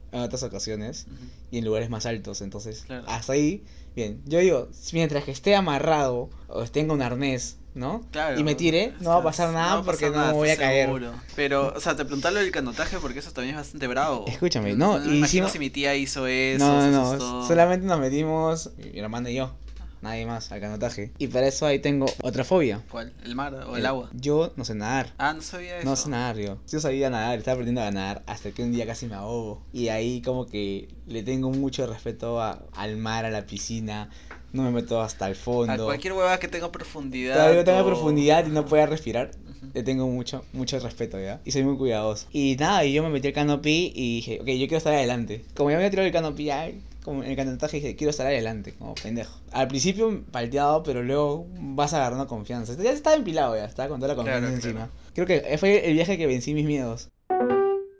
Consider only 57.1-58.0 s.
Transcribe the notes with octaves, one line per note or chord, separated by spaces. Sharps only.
F#4
B3
G4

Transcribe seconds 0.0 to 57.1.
en otras ocasiones y en lugares más altos. Entonces, Claro. hasta ahí, bien. Yo digo, mientras que esté amarrado o tenga un arnés, ¿no? Claro. y me tire, no va a pasar nada porque no nada, me voy a caer. seguro. Pero, o sea, te pregunté lo del canotaje porque eso también es bastante bravo. Escúchame, no, me y imagino hicimos- si mi tía hizo eso. No, no, no, solamente nos metimos mi hermana y yo, nadie más al canotaje. Y para eso ahí tengo otra fobia. ¿Cuál? ¿El mar o el agua? Yo no sé nadar. Ah, no sabía eso. No sé nadar yo. Yo sabía nadar, estaba aprendiendo a nadar hasta que un día casi me ahogo. Y ahí como que le tengo mucho respeto a- al mar, a la piscina. No me meto hasta el A fondo. cualquier hueva que tenga profundidad. Todavía no tengo o- profundidad y no pueda respirar. Le tengo mucho, mucho respeto ya. Y soy muy cuidadoso. Y nada, y yo me metí al canopy y dije, ok, yo quiero estar adelante. Como ya me había tirado el canopy ya, como en el canotaje dije, quiero estar adelante, como pendejo. Al principio palteado, pero luego vas agarrando confianza. Ya estaba empilado ya, estaba con toda la confianza Claro, encima. claro. Creo que fue el viaje que vencí mis miedos.